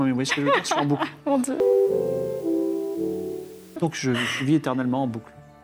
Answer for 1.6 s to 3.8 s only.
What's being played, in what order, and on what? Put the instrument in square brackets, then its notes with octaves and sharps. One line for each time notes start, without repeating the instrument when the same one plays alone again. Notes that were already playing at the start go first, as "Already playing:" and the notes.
Already playing: [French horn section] G4 B4
E2 C3 F#3 A3 A4 C5
E4 G4
F#2 D3 F#3 F#4 A4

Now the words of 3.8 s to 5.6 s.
Donc je, vis éternellement en boucle.